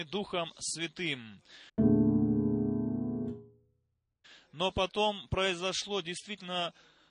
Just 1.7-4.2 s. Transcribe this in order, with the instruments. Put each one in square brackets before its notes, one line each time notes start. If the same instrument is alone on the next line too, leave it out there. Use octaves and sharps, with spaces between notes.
[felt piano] E2 A#2 D3 A3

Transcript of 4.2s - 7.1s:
Но потом произошло действительно